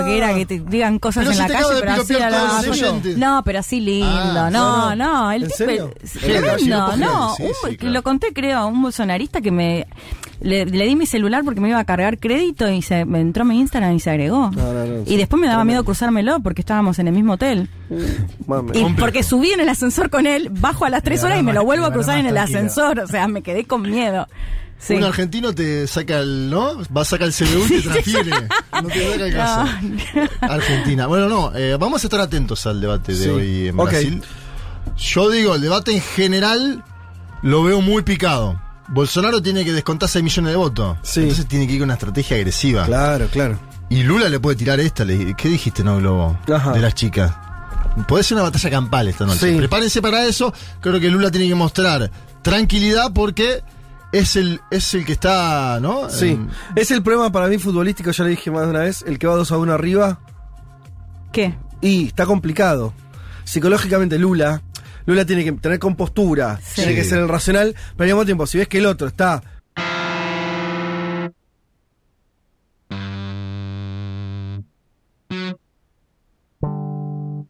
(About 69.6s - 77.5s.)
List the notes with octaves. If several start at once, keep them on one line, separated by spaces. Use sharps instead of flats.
F3 E4
G2
F#3
D3 G3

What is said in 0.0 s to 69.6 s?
lo que era que te digan cosas en la calle, pero así a la-. No, pero así lindo, Ah, no, no, no, el ¿En tipo tremendo, no, genial, sí, un- sí, claro. lo conté creo, un bolsonarista que me le, le di mi celular porque me iba a cargar crédito y se me entró a mi Instagram y se agregó. No, no, no, y después me daba miedo cruzármelo porque estábamos en el mismo hotel. Mame. Y porque subí en el ascensor con él, bajo a las tres Y horas y me lo vuelvo a cruzar en el ascensor, o sea, me quedé con miedo. Sí. Un argentino te saca el, ¿no? Va a sacar el CBU y te transfiere. No te saca el caso. Argentina. Bueno, no, eh, vamos a estar atentos al debate de Sí. hoy en Ok. Brasil. Yo digo, el debate en general lo veo muy picado. Bolsonaro tiene que descontar 6 millones de votos. Sí. Entonces tiene que ir con una estrategia agresiva. Claro, claro. Y Lula le puede tirar esta. le- ¿Qué dijiste, no, Globo? Ajá. De las chicas. Puede ser una batalla campal esta noche. Sí. Prepárense para eso. Creo que Lula tiene que mostrar tranquilidad porque es el, es el que está, ¿no? Sí. En- Es el problema para mí futbolístico, ya le dije más de una vez, el que va 2 a 1 arriba ¿Qué? y está complicado. Psicológicamente Lula, Lula tiene que tener compostura, Sí. tiene que ser el racional, pero al mismo tiempo, si ves que el otro está,